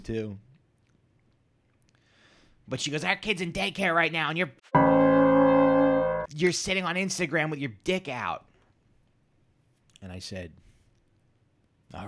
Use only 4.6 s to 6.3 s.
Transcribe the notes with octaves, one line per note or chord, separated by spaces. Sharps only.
A1 C#4 C5 B5